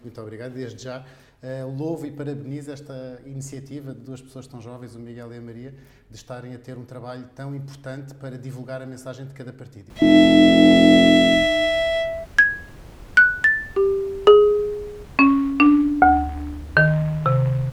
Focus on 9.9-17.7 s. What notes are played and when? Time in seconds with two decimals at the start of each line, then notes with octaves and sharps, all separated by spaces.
10.02 F1 D#4 E5
12.39 G#6
13.17 F#6
13.44 A6
13.76 G4
14.27 G#4
15.19 C#4
15.60 D4
16.02 D2
16.77 D#3
17.26 C3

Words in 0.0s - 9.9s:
Muito obrigado. Desde já uh, louvo e parabenizo esta iniciativa de duas pessoas tão jovens, o Miguel e a Maria, de estarem a ter um trabalho tão importante para divulgar a mensagem de cada partido.